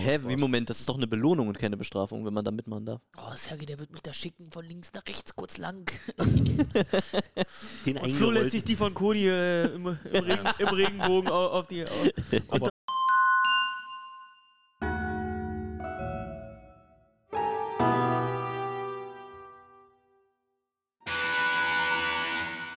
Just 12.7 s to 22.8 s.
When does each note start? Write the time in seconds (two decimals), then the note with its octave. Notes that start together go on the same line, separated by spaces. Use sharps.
12.88 C6
13.09 F#6
13.45 F7
14.82 F#1 D#2 A3 D#4 F#4 G#4 F#5
15.80 E5 F#5
15.99 A#1 D#2 A2 C#5
17.33 G4 A4 G#5 A#5
17.79 B2 B3 E4 G#4
21.07 E2 E3 A#5 F#6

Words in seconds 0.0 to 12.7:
hä, wie Moment, das ist doch eine Belohnung und keine Bestrafung, wenn man da mitmachen darf. Oh, Sergej, der wird mich da schicken von links nach rechts kurz lang. Den Und Flo lässt sich die von Cody äh, im, im, Regen, im Regenbogen au- auf die auf, Aber